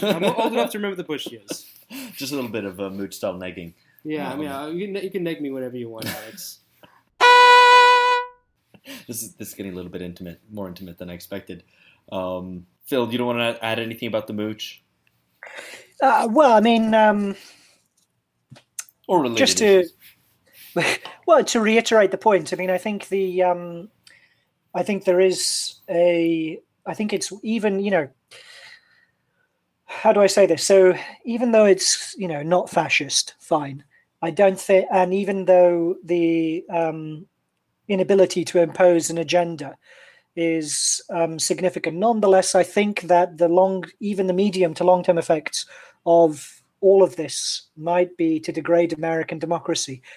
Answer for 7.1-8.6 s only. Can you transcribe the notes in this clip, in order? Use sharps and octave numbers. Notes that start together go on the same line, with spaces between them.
B4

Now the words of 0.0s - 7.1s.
I'm old enough to remember the Bush years. Just a little bit of uh, mooch style negging. Yeah, I mean, uh, you, can, you can neg me whenever you want, Alex.